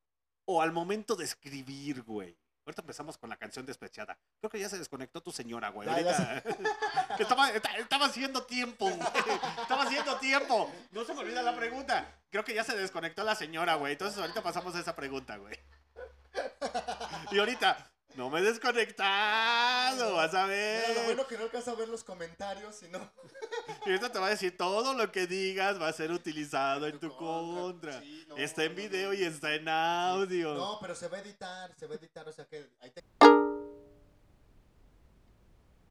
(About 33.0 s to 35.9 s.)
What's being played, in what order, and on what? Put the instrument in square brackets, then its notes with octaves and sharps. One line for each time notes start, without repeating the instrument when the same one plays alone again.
[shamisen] D4 G#4 A#4